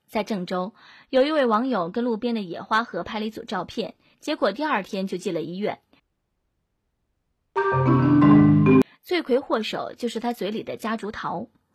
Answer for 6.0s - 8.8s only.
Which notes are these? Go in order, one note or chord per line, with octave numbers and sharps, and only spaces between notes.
G4 A#5 D6 G6
F#2 C3
B3 C#4 E4
D#3 D4
G#2 D#3 G#3 D4 C6
C4 G4